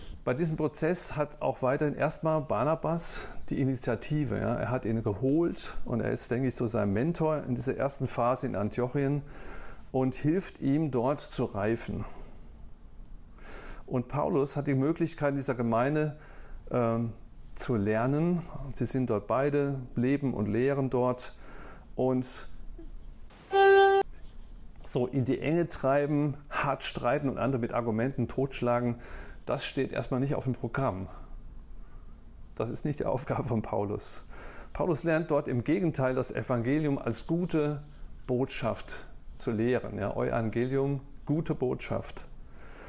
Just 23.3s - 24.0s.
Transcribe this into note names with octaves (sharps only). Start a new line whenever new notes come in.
G4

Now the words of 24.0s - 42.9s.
so in die Enge treiben, hart streiten und andere mit Argumenten totschlagen, das steht erstmal nicht auf dem Programm. Das ist nicht die Aufgabe von Paulus. Paulus lernt dort im Gegenteil das Evangelium als gute Botschaft zu lehren. Ja, Evangelium, gute Botschaft.